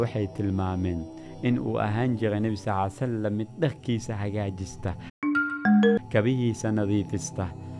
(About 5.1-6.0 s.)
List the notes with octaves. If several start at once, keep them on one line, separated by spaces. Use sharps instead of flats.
D4
F6
F6
G#3
A#4